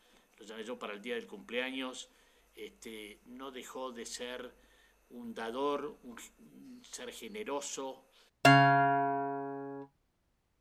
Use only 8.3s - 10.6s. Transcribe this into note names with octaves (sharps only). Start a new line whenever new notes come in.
C#3 F5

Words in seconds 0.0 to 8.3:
lo llamé yo para el día del cumpleaños, este, no dejó de ser un dador, un, ser generoso